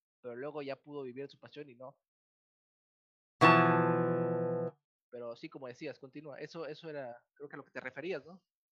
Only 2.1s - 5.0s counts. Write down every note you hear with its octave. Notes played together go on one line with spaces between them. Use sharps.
B2 E3 F3 A5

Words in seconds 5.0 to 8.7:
Pero sí, como decías, continúa. Eso, eso era, creo que a lo que te referías, ¿no?